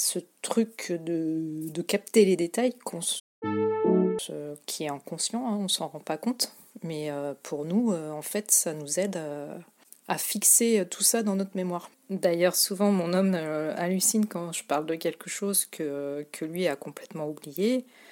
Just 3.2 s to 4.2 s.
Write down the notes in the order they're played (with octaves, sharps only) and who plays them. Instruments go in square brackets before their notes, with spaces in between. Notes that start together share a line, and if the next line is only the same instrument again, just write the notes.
[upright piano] G#2 [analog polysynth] A4
[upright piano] F#3 A3 D#4 F#4